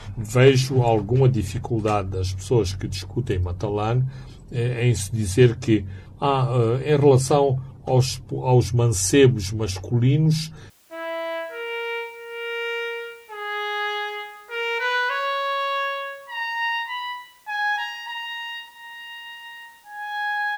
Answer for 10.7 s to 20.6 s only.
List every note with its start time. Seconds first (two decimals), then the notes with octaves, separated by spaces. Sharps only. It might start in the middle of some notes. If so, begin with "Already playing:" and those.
10.92 E4
11.52 A#4
12.11 A#4
13.30 G#4
14.49 A#4
14.79 B4
15.10 C#5
16.29 A#5
16.88 B5
17.48 G#5
17.78 A#5
18.07 A#5
18.66 A#5
19.86 G#5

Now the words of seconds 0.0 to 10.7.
vejo alguma dificuldade das pessoas que discutem Matalan em se dizer que ah, em relação aos, aos mancebos masculinos,